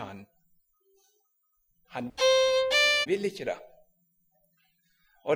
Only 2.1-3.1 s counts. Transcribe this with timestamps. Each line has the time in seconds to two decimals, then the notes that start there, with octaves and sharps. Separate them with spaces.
2.19 C5
2.72 D5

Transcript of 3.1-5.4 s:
vil ikke det. Og